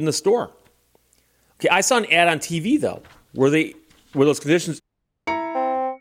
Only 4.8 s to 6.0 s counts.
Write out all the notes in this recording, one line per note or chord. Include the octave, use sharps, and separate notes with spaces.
E4 A#5 C#7
C4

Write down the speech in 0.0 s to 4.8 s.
in the store. Okay, I saw an ad on TV though. where they were those conditions